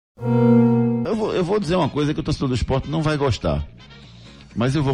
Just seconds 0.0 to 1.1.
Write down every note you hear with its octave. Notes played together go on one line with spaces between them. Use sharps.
B2 A#3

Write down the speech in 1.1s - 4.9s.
eu vou, eu vou dizer uma coisa que o torcedor do esporte não vai gostar. Mas eu vou